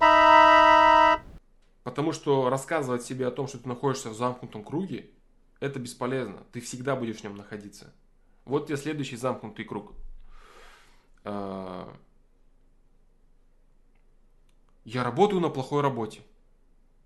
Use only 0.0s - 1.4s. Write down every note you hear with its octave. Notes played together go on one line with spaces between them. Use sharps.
D#4 E5 A#5 B5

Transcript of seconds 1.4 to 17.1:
Потому что рассказывать себе о том, что ты находишься в замкнутом круге, это бесполезно. Ты всегда будешь в нем находиться. Вот тебе следующий замкнутый круг. А, я работаю на плохой работе.